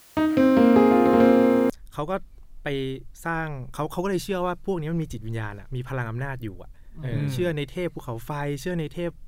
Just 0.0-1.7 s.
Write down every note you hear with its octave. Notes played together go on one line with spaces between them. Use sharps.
D#4
C4
A#3
G#4
F4
C4
A#3
C4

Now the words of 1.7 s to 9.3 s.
เขาก็ไปสร้างเขาเขาก็เลยเชื่อว่าพวกนี้มันมีจิตวิญญาณอะมีพลังอำนาจอยู่อะเอออมเชื่อในเทพภูเขาไฟ เชื่อในเทพ